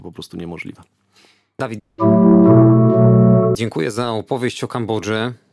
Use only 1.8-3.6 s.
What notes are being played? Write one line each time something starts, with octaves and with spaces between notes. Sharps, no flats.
A2 F#3 A3 E4 G4
B2 A3 F#4 A4
B2 F#3 A3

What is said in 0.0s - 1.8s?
po prostu niemożliwe. Dawid,